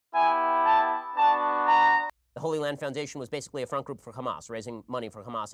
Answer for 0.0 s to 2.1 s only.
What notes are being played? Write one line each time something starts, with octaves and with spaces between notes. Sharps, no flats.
B3 E4 G4 G#5
A5
B3 D4 F#4 A5
A#5